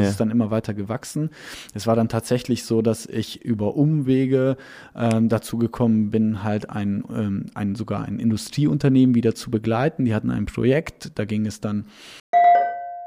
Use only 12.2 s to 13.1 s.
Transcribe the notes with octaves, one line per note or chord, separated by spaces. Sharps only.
F5
F5
C#5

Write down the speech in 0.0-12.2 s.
ja. ist dann immer weiter gewachsen. Es war dann tatsächlich so, dass ich über Umwege ähm, dazu gekommen bin, halt ein, ähm, ein sogar ein Industrieunternehmen wieder zu begleiten. Die hatten ein Projekt, da ging es dann